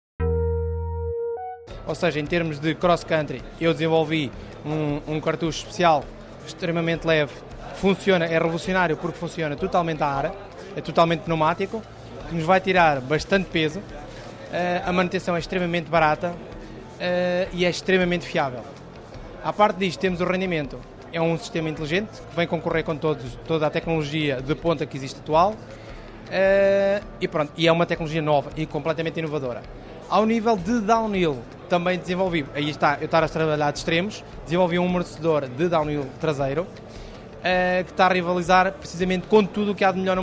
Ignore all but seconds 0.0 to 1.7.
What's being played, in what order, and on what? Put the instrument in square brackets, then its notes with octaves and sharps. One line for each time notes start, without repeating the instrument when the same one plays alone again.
[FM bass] E2 [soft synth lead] A#4
[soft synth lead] F#5